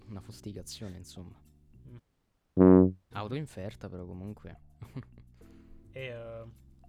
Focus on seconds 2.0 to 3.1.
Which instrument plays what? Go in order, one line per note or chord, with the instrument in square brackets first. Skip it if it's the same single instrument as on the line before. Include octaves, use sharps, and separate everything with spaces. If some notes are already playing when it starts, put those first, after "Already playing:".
[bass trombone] F#2